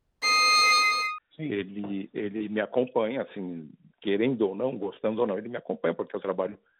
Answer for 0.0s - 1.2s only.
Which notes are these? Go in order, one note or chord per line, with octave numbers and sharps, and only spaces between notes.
D#6 C7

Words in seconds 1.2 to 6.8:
Ele, ele me acompanha, assim, querendo ou não, gostando ou não, ele me acompanha, porque eu trabalho